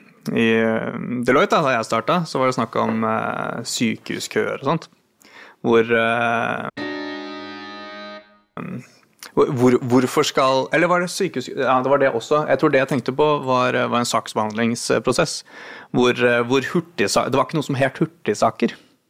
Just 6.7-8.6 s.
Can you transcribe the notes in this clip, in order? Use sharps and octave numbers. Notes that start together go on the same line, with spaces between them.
D4 D#4 F#4 G#4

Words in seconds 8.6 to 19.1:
hvor, hvorfor skal Eller var det sykehus... Ja, det var det også. Jeg tror det jeg tenkte på, var, var en saksbehandlingsprosess. Hvor, hvor hurtig, Det var ikke noe som het hurtigsaker.